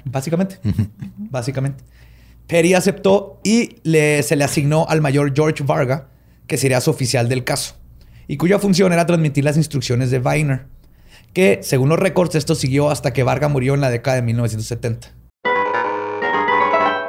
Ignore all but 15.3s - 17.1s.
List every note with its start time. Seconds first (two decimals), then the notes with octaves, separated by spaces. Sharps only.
15.45 E2 B4
15.54 G2
15.64 G#2
15.73 A#2
15.83 G#2
16.22 E2 A#4
16.32 G2 G#4
16.48 G2 B4
16.60 G2 C#5
16.70 G#2 E5
16.79 G2
16.86 G5